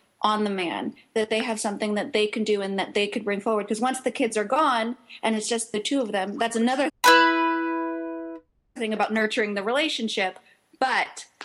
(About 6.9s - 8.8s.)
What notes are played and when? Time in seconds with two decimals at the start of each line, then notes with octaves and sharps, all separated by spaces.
7.04 E4 B4 B5